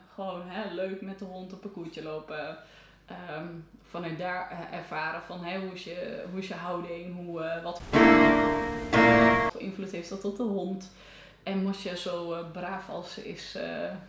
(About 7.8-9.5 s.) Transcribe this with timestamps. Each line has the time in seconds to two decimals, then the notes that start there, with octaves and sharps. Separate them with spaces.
7.93 D3 A3 A#3 E4 A4
8.93 A#2 A3 A#3 E4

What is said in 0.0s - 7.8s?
Gewoon hè, leuk met de hond op een koetje lopen. Ehm, vanuit daar eh, ervaren van hè, hoe, is je, hoe je houding, hoe, eh, wat